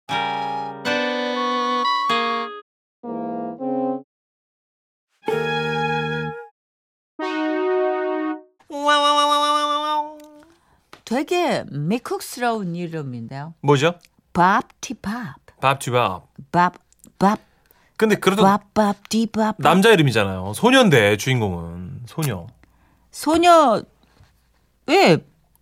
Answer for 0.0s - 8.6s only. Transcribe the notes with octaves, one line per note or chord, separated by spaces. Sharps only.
C#3 G3 A#4 G#5
B3 D4 C5 D5 F#5
C#6
B5
A#3 G#4
G#2 E3 A#3
C#3 C4
D#2 G4 A4 A#4 G#5
D#4 F#4